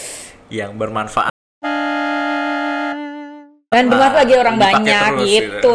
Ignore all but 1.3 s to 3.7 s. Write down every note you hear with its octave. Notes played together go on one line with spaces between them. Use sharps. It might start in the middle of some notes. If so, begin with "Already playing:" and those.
D4 D#5 F5 G#5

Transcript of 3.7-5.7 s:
dan bermanfaat bagi orang banyak terus, gitu.